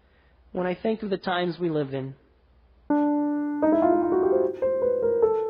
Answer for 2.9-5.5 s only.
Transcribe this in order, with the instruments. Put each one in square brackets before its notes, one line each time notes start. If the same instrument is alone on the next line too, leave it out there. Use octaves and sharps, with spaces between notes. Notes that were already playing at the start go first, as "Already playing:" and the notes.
Already playing: [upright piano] D4
D#4
E4
F4
E4
F4
F#4
G4
C5
C5
B4
A#4
A4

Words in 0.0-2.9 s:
when I think of the times we live in.